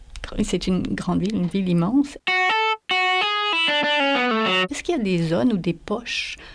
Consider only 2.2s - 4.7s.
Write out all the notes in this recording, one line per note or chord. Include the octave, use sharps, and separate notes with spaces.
F#4
A4
F#4
G#4
E4
D4
D4
C#4
B3
A3
F#3